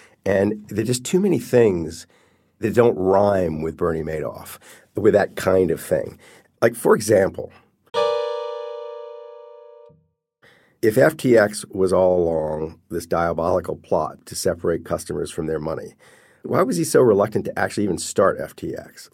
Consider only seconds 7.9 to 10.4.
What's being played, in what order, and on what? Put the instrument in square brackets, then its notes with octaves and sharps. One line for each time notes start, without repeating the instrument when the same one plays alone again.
[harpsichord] A#4 B4 D5 G#5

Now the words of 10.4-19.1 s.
if FTX was all along this diabolical plot to separate customers from their money, why was he so reluctant to actually even start FTX?